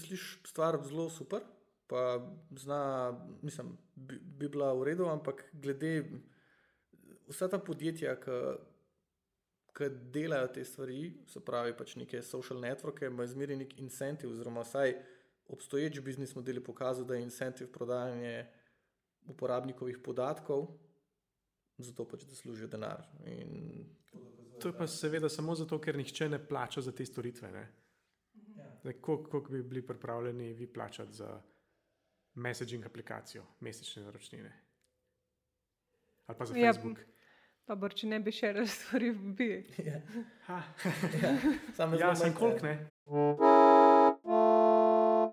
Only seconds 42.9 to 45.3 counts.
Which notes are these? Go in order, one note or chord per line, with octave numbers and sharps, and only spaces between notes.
D3
C#4 E4 G#4 A#4
A3 F4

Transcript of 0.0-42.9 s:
sliši stvar zelo super, pa zna, mislim, bi, bi bila v redu, ampak glede vsa ta podjetja, ki delajo te stvari, se pravi pač neke social networke, imajo zmeri nek incentiv, oziroma vsaj obstoječ biznis model je pokazal, da je incentiv prodajanje uporabnikovih podatkov, zato pač da služijo denar. In To je pa seveda samo zato, ker nihče ne plača za te storitve. Ja. Koliko bi bili pripravljeni vi plačati za messaging aplikacijo, mesečne naročnine? Ali pa za Ja, Facebook? Pa bor, če ne bi še razstvari, bi. ja, Ja, ja, samo ja sem koliko ne.